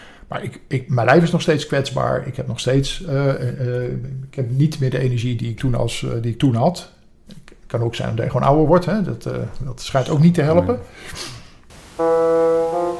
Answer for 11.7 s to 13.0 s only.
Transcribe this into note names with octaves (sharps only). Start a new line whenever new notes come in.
E3
F3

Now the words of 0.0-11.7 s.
Maar ik, ik, mijn lijf is nog steeds kwetsbaar. Ik heb nog steeds, eh, eh, ik heb niet meer de energie die ik toen, als, eh, die ik toen had. Het kan ook zijn omdat je gewoon ouder wordt. Hè? Dat, dat schijnt ook niet te helpen.